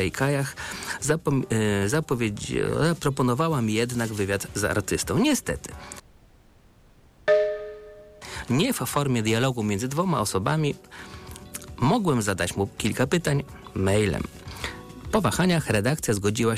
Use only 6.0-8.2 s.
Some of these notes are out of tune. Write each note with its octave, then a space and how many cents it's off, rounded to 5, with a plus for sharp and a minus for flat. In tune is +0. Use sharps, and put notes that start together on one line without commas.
G#4 +35 D#5 -20